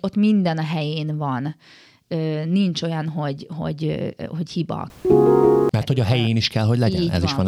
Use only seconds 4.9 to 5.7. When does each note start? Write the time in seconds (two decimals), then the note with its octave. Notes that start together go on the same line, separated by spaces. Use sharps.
5.05 F#4
5.10 C#3 G#3 B3 F4 G#4
5.26 F#4 A#4
5.44 F4 G#4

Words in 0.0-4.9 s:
ott minden a helyén van nincs olyan, hogy, hogy, hogy hiba.